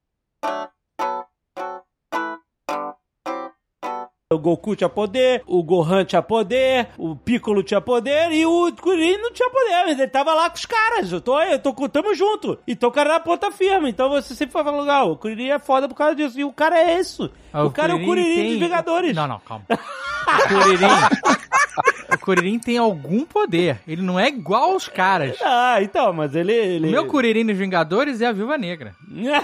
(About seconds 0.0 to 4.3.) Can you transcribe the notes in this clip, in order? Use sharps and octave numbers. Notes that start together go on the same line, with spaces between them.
F#3 A3 D4
F#3 B3 F#4 A4
F#3 C4 F#4 A4
E3 A3 E4 B4
D3 G3 B3
F#3 C4 E4 G4
G3 B3 F#4 A4